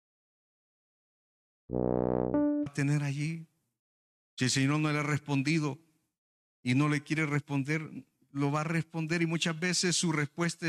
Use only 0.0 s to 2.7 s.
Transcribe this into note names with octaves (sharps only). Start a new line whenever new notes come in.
B1
D4